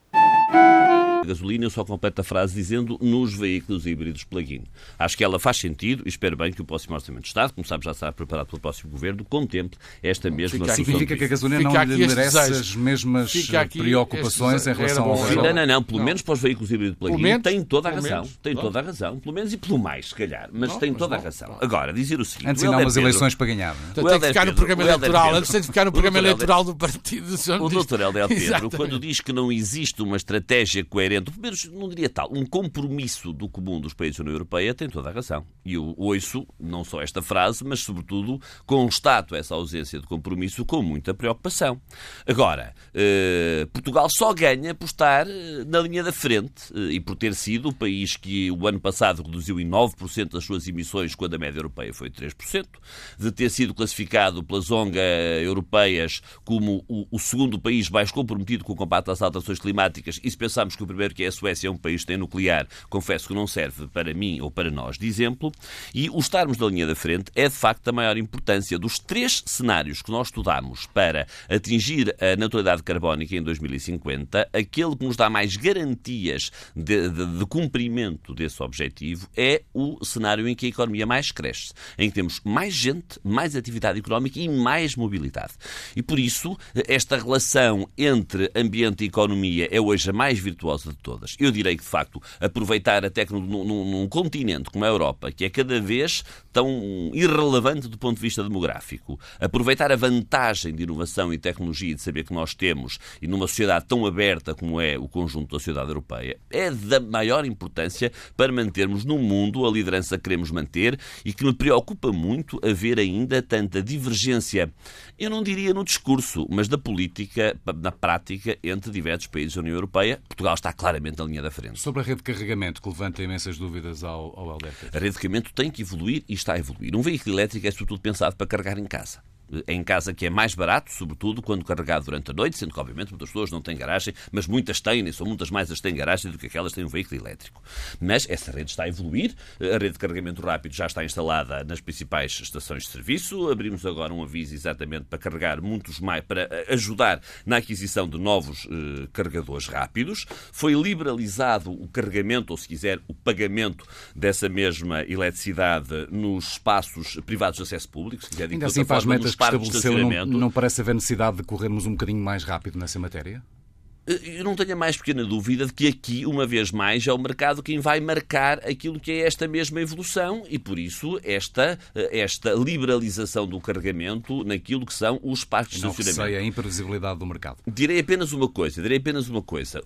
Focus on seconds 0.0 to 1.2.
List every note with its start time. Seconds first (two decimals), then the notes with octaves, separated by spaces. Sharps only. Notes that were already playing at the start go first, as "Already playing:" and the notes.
0.14 A5
0.50 E4 F#5
0.88 F4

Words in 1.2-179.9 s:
gasolina, eu só completa a frase dizendo nos veículos híbridos plug-in. Acho que ela faz sentido e espero bem que o próximo Orçamento de Estado, como sabe já está preparado pelo próximo Governo, contemple esta mesma Fica Significa que a gasolina não lhe merece as mesmas preocupações em relação ao... Não, não, não. Pelo não. menos para os veículos híbridos plug-in tem toda a razão. Menos. Tem toda a razão. Pelo menos e pelo mais, se calhar. Mas não, tem mas toda a razão. Agora, dizer o seguinte... Antes de umas eleições para ganhar. Então, tem que ficar no programa eleitoral. Antes tem que ficar no programa eleitoral do partido. O doutor Helder Pedro, quando diz que não existe uma estratégia coerente, primeiro, não diria tal, um compromisso do comum dos países da União Europeia tem toda a razão. E eu ouço não só esta frase, mas, sobretudo, constato essa ausência de compromisso com muita preocupação. Agora, eh, Portugal só ganha por estar eh, na linha da frente eh, e por ter sido o país que o ano passado reduziu em 9% as suas emissões, quando a média europeia foi 3%, de ter sido classificado pelas ONG europeias como o, o segundo país mais comprometido com o combate às alterações climáticas, e se pensarmos que o primeiro, que é a Suécia, é um país tem nuclear, confesso confesso que não serve para mim ou para nós de exemplo, e o estarmos na linha da frente é de facto a maior importância. Dos três cenários que nós estudamos para atingir a neutralidade carbónica em 2050, aquele que nos dá mais garantias de, de, de cumprimento desse objetivo é o cenário em que a economia mais cresce, em que temos mais gente, mais atividade económica e mais mobilidade. E por isso, esta relação entre ambiente e economia é hoje a mais virtuosa de todas. Eu direi que, de facto, aproveitar até num, num, num continente como a Europa, que é cada vez tão irrelevante do ponto de vista demográfico, aproveitar a vantagem de inovação e tecnologia e de saber que nós temos, e numa sociedade tão aberta como é o conjunto da sociedade europeia, é da maior importância para mantermos no mundo a liderança que queremos manter e que me preocupa muito haver ainda tanta divergência, eu não diria no discurso, mas da política, na prática, entre diversos países da União Europeia. Portugal está claramente na linha da frente. Sobre a rede de carregamento, que levanta imensas dúvidas ao, ao A rede de carregamento tem que evoluir e está a evoluir. Um veículo elétrico é sobretudo pensado para carregar em casa. Em casa que é mais barato, sobretudo quando carregado durante a noite, sendo que, obviamente, muitas pessoas não têm garagem, mas muitas têm, e são muitas mais as que têm garagem do que aquelas que têm um veículo elétrico. Mas essa rede está a evoluir, a rede de carregamento rápido já está instalada nas principais estações de serviço, abrimos agora um aviso exatamente para carregar muitos mais, para ajudar na aquisição de novos eh, carregadores rápidos. Foi liberalizado o carregamento, ou se quiser, o pagamento dessa mesma eletricidade nos espaços privados de acesso público, se quiser, Ainda assim, para as metas que estabeleceu, não, não parece haver necessidade de corrermos um bocadinho mais rápido nessa matéria? Eu não tenho a mais pequena dúvida de que aqui, uma vez mais, é o mercado quem vai marcar aquilo que é esta mesma evolução e, por isso, esta, esta liberalização do carregamento naquilo que são os parques de estacionamento. Não sei a imprevisibilidade do mercado. Direi apenas uma coisa, direi apenas uma coisa.